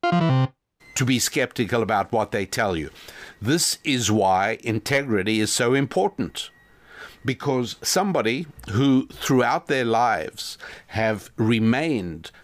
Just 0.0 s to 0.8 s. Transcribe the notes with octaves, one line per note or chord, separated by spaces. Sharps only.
F4
F3
E3
C3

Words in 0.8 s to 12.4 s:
to be skeptical about what they tell you. This is why integrity is so important. Because somebody who throughout their lives have remained